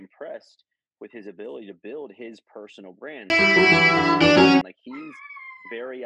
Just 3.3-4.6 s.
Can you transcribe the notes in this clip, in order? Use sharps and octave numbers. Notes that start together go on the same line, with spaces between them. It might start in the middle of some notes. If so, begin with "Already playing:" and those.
Already playing: E4
G3
F#3
E3
D3
E3 D4
F#3 C#4